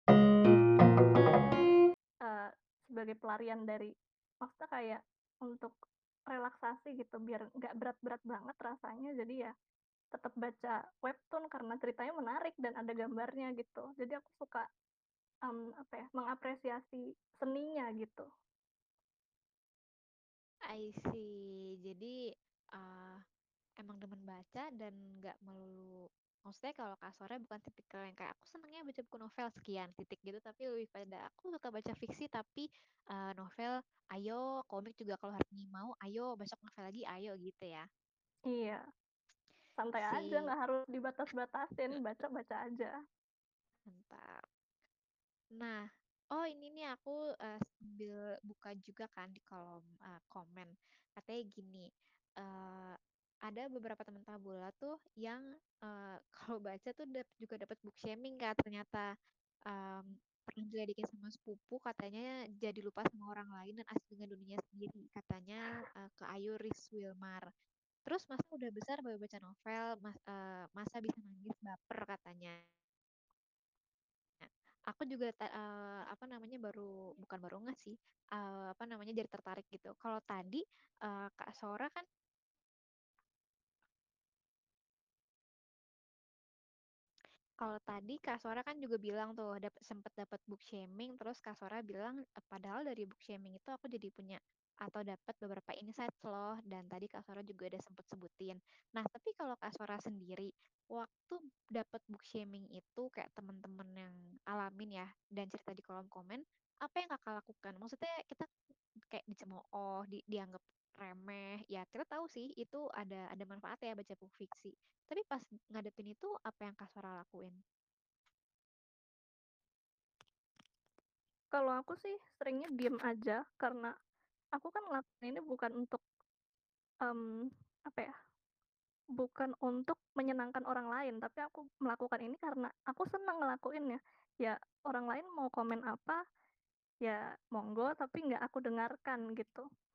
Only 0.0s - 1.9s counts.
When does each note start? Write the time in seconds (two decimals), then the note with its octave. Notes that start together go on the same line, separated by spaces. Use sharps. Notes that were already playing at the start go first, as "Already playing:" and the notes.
0.08 C#2 C#3 G#3
0.45 A#2
0.79 F2 A#2 F3
0.98 B2
1.15 B2 C#4
1.26 D#3
1.34 C#2 C#3
1.52 F4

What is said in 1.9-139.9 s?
uh, sebagai pelarian dari maksudnya kayak untuk relaksasi gitu biar nggak berat-berat banget rasanya jadi ya tetap baca webtoon karena ceritanya menarik dan ada gambarnya gitu jadi aku suka um, apa ya mengapresiasi seninya gitu I see. Jadi uh, emang demen baca dan nggak melulu maksudnya kalau Kak Sore bukan tipikal yang kayak aku senangnya baca buku novel sekian titik gitu tapi lebih pada aku suka baca fiksi tapi uh, novel ayo komik juga kalau hari ini mau ayo besok novel lagi ayo gitu ya. Iya. Santai aja si nggak harus dibatas-batasin baca-baca aja. Mantap. Nah oh ini nih aku uh, sambil buka juga kan di kolom uh, komen. Katanya gini uh, ada beberapa teman tabula tuh yang eh, kalau baca tuh dap- juga dapat book shaming kak ternyata Em, pernah diledekin sama sepupu katanya jadi lupa sama orang lain dan asik dengan dunia sendiri katanya eh, ke Ayu Ris Wilmar. Terus masa udah besar baru baca novel, mas, eh, masa bisa nangis baper katanya. Aku juga eh, apa namanya baru bukan baru nggak sih eh, apa namanya jadi tertarik gitu. Kalau tadi eh, Kak Sora kan Kalau tadi Kak Sora kan juga bilang tuh dap sempet dapat book shaming, terus Kak Sora bilang "Eh, padahal dari book shaming itu aku jadi punya atau dapat beberapa insight loh dan tadi Kak Sora juga udah sempet sebutin. Nah, tapi kalau Kak Sora sendiri waktu dapat book shaming itu kayak teman-teman yang alamin ya dan cerita di kolom komen, apa yang Kakak lakukan? Maksudnya kita kayak dicemooh, di, dianggap remeh. Ya, kita tahu sih itu ada ada manfaatnya ya baca buku fiksi. Tapi pas ngadepin itu apa yang Kak Sora lakuin? Kalau aku sih seringnya diem aja karena aku kan ngelakuin ini bukan untuk um, apa ya bukan untuk menyenangkan orang lain tapi aku melakukan ini karena aku senang ngelakuinnya ya orang lain mau komen apa ya monggo tapi nggak aku dengarkan gitu